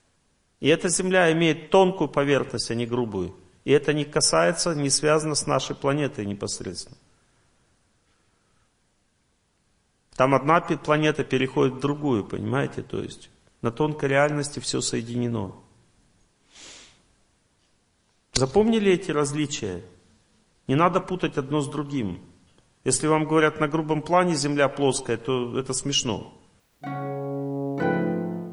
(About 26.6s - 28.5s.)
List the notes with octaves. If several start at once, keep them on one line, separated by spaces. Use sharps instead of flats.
C#3 C#4 F#5
G#2 F3 A3 A4 B4 G5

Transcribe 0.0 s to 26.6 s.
И эта земля имеет тонкую поверхность, а не грубую. И это не касается, не связано с нашей планетой непосредственно. Там одна планета переходит в другую, понимаете? То есть на тонкой реальности все соединено. Запомнили эти различия? Не надо путать одно с другим. Если вам говорят на грубом плане Земля плоская, то это смешно.